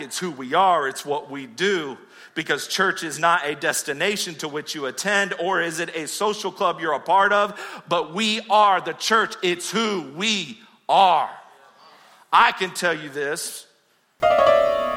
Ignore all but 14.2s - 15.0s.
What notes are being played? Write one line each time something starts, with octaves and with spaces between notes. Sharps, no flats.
D#5 F5
D5 E5
C#5 D#5
D5 E5